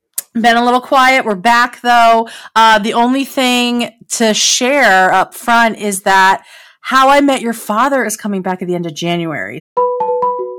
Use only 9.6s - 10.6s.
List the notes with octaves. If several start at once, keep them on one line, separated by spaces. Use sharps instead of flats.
B4 B5
A5
B4
B5
F#4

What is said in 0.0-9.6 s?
Been a little quiet. We're back though. Uh, the only thing to share up front is that How I Met Your Father is coming back at the end of January.